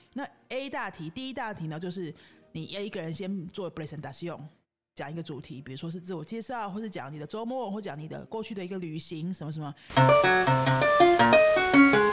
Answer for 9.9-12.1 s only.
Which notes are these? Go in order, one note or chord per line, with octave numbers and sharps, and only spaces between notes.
C3
D5
F#3
C3
C3
D5
F4
A#2
D#5
F#4
C#4
G#3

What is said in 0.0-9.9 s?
那 A 大题，第一大题呢，就是 你要一个人先做 presentation，讲一个主题，比如说是自我介绍，或是讲你的周末，或讲你的过去的一个旅行什么什么。